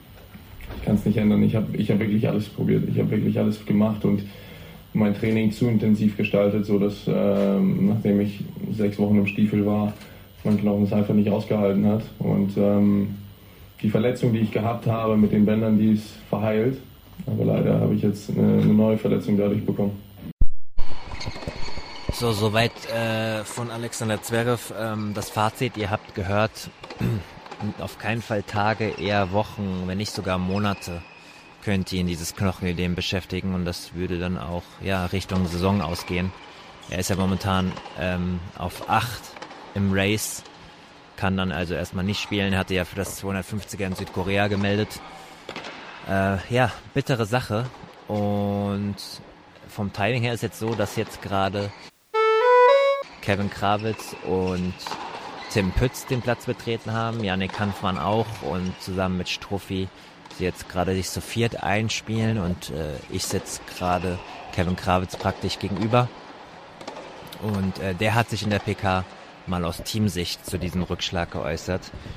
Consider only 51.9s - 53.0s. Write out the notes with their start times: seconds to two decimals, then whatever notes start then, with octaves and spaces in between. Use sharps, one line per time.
52.14 A4
52.41 B4
52.68 C#5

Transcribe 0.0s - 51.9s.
ich kann es nicht ändern. Ich habe ich hab wirklich alles probiert. Ich habe wirklich alles gemacht und mein Training zu intensiv gestaltet, sodass ähm, nachdem ich sechs Wochen im Stiefel war, mein Knochen es einfach nicht ausgehalten hat. Und ähm, die Verletzung, die ich gehabt habe mit den Bändern, die ist verheilt. Aber leider habe ich jetzt eine, eine neue Verletzung dadurch bekommen. So, soweit äh, von Alexander Zverev ähm, das Fazit. Ihr habt gehört, auf keinen Fall Tage, eher Wochen, wenn nicht sogar Monate könnt ihr in dieses Knochenideen beschäftigen und das würde dann auch ja Richtung Saison ausgehen. Er ist ja momentan ähm, auf 8 im Race, kann dann also erstmal nicht spielen. Hatte ja für das 250er in Südkorea gemeldet. Äh, ja, bittere Sache. Und vom Timing her ist jetzt so, dass jetzt gerade